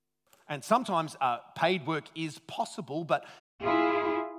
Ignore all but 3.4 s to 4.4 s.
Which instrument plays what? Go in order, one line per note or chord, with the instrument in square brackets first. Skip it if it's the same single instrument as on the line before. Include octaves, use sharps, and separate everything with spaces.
[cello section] E4 F4 G#4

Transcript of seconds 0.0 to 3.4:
And sometimes uh, paid work is possible, but